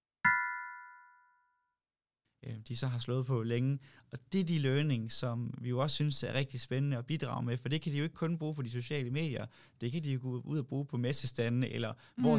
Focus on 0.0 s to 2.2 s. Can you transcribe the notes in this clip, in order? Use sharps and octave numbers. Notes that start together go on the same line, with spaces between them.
B5 F6 F#6 A6 B6 C7